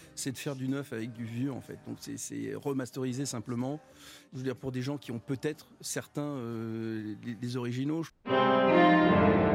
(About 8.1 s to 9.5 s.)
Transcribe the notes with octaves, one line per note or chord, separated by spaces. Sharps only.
C3 G3 G#3 C4
F3 D#4 F4
C2 F2 G#2 D3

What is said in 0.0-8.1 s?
c'est de faire du neuf avec du vieux en fait. Donc c'est- remasterisé simplement. Je veux dire pour des gens qui ont peut-être certains euh, les, les originaux, je